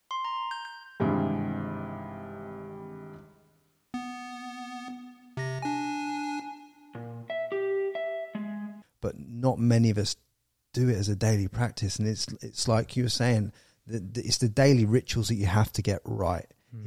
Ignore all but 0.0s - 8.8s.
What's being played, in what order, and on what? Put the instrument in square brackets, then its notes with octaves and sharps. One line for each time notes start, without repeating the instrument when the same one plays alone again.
[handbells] C6
A#5
G6
G6
[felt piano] G#1 G2 C3 E3 G3 G#3
[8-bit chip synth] B3
C3 A#6
D4 G#5
[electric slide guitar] A#2
E5
G4
E5
G#3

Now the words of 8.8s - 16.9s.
but not many of us do it as a daily practice. And it's it's like you were saying, the, the, it's the daily rituals that you have to get right. Mm.